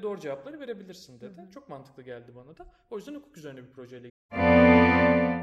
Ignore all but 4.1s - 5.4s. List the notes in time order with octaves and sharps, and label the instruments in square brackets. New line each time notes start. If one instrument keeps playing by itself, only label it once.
[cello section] F2 B3 A4 C5 D5 F5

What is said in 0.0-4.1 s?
doğru cevapları verebilirsin dedi. Çok mantıklı geldi bana da. O yüzden hukuk üzerine bir projeyle